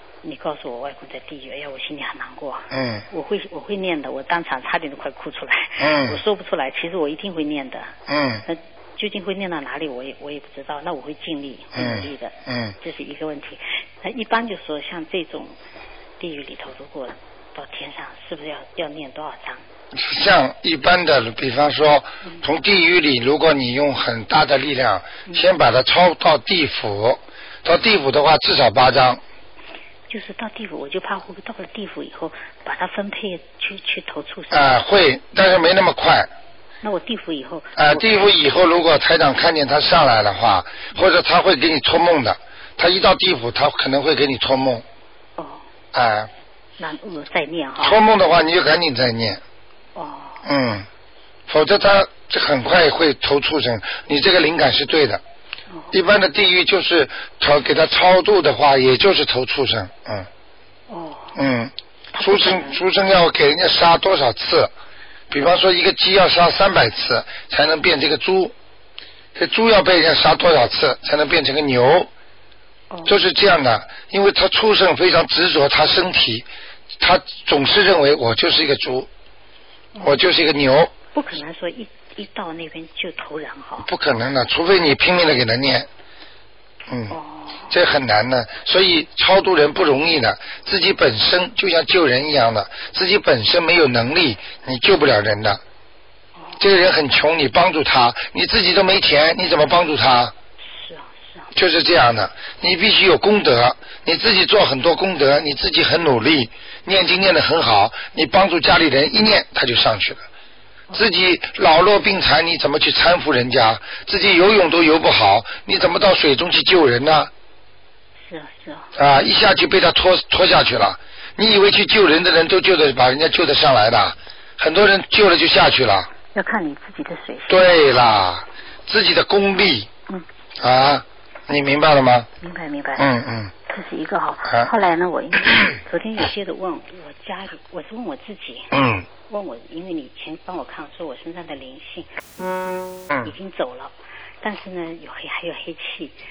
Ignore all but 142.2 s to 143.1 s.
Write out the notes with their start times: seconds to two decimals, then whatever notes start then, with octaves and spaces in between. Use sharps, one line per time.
142.40 F#3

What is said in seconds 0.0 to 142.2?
你告诉我外公在地狱，哎呀，我心里很难过。嗯我会我会念的，我当场差点都快哭出来。嗯我说不出来，其实我一定会念的。嗯那究竟会念到哪里，我也我也不知道。那我会尽力，会努力的。嗯这是一个问题。那一般就说像这种地狱里头，如果到天上，是不是要要念多少章？像一般的，比方说从地狱里，如果你用很大的力量，先把它抄到地府，到地府的话至少八张。就是到地府，我就怕会到了地府以后，把它分配去去投畜生。啊，会，但是没那么快。那我地府以后。啊，地府以后如果台长看见他上来的话，或者他会给你托梦的。他一到地府，他可能会给你托梦。哦。啊。那我再念哈。托梦的话，你就赶紧再念。哦。嗯，否则他很快会投畜生。你这个灵感是对的。一般的地狱就是超给他超度的话，也就是投畜生，嗯。哦。嗯，畜生畜生要给人家杀多少次？比方说一个鸡要杀三百次才能变这个猪，这猪要被人家杀多少次才能变成个牛？哦。就是这样的，因为他畜生非常执着他身体，他总是认为我就是一个猪，我就是一个牛。不可能说一。一到那边就投人哈？不可能的，除非你拼命的给他念，嗯，这很难的。所以超度人不容易的，自己本身就像救人一样的，自己本身没有能力，你救不了人的。这个人很穷，你帮助他，你自己都没钱，你怎么帮助他？是啊，是啊。就是这样的，你必须有功德，你自己做很多功德，你自己很努力，念经念得很好，你帮助家里人一念他就上去了。自己老弱病残，你怎么去搀扶人家？自己游泳都游不好，你怎么到水中去救人呢？是啊，是啊。啊，一下就被他拖拖下去了。你以为去救人的人都救得把人家救得上来的？很多人救了就下去了。要看你自己的水。对啦，自己的功力。嗯。啊，你明白了吗？明白，明白。嗯嗯。这是一个哈。后来呢，我因为昨天有接着问我家里，我是问我自己。嗯。问我，因为你以前帮我看，说我身上的灵性